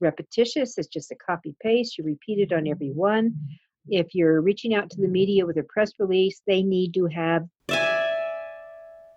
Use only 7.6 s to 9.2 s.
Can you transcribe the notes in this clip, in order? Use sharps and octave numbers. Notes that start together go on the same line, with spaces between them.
D5 E5 G#5